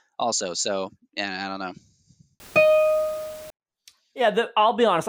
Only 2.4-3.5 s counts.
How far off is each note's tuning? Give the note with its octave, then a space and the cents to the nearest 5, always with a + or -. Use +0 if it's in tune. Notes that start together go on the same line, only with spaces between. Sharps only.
D#5 -5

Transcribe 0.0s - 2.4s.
also. So, yeah, I don't know.